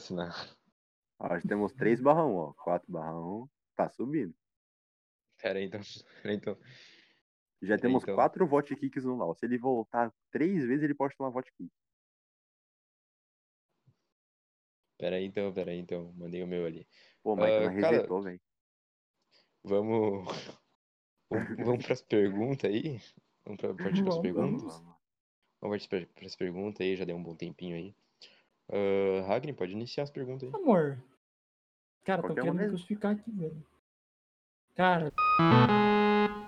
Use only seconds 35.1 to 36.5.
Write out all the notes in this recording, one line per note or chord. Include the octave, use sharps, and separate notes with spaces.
D#6
E3
B2 A3
G#3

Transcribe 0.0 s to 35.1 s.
assinar. Ó, já temos três barrão, ó. Quatro barrão. Tá subindo. Pera aí, então. Pera aí, então. Já temos Então. quatro vote kicks no Lau. Se ele voltar três vezes, ele pode tomar vote kick. Pera aí, então. Pera aí, então. Mandei o meu ali. Pô, mas Ah, não cara- resetou, velho. Vamos. Vamos, pras perguntas aí? Vamos pra, partir pras Vamos, perguntas? Vamos, vamos. Vamos partir pra, pras perguntas aí, já deu um bom tempinho aí. Uh, pode iniciar as perguntas aí. Amor. Cara, tô Qualquer um querendo me mesmo. crucificar aqui, velho. Cara,